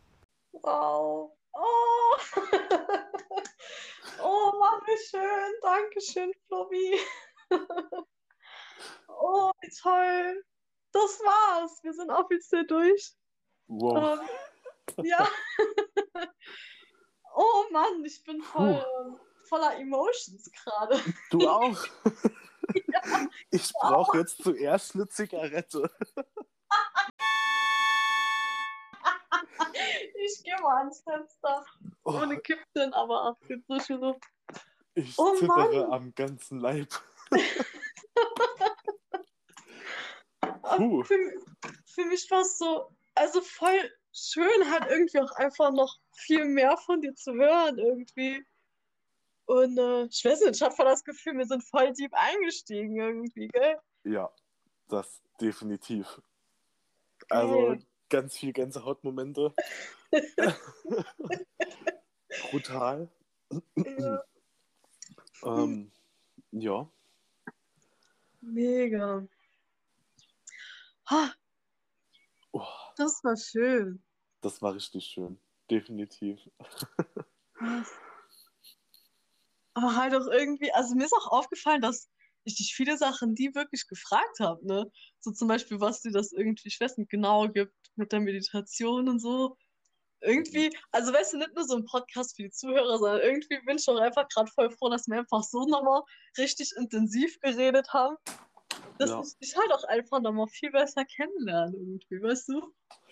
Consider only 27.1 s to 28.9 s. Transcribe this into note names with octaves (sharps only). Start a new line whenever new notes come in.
A5 C#6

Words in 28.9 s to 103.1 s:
ich gehe mal ans Fenster. Oh. Ohne Kippchen, aber ach, jetzt frische Luft. Ich oh zittere Mann. am ganzen Leib. Puh. Für, für mich war es so, also voll schön, halt irgendwie auch einfach noch viel mehr von dir zu hören irgendwie. Und äh, ich weiß nicht, ich habe voll das Gefühl, wir sind voll deep eingestiegen irgendwie, gell? Ja, das definitiv. Okay. Also ganz viel Gänsehautmomente. Brutal. Ja. Ähm, ja. Mega. Ha. Oh. Das war schön. Das war richtig schön. Definitiv. Aber halt auch irgendwie, also mir ist auch aufgefallen, dass ich dich viele Sachen die wirklich gefragt habe, ne? So zum Beispiel, was dir das irgendwie, ich weiß nicht genau gibt mit der Meditation und so irgendwie, also weißt du, nicht nur so ein Podcast für die Zuhörer, sondern irgendwie bin ich auch einfach gerade voll froh, dass wir einfach so nochmal richtig intensiv geredet haben, dass ja. ich dich halt auch einfach nochmal viel besser kennenlerne irgendwie, weißt du?